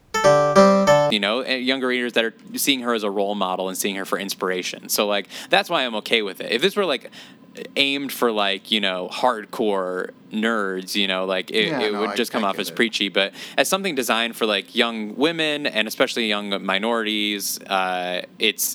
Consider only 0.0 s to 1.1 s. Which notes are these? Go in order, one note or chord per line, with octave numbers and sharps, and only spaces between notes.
A4
D3 G4
G3 C4 G4
D3 A4